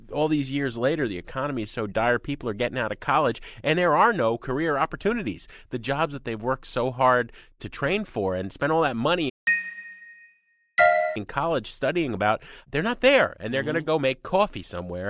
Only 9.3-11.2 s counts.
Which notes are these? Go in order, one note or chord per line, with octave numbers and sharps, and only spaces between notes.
A#6 D#7
D#5 F5 F6 B6